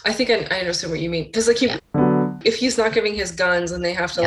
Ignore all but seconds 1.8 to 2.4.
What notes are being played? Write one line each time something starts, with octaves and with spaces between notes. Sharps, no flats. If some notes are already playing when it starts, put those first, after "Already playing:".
D3 F#3 B3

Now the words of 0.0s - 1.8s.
I think I, I understand what you mean because like he, yeah.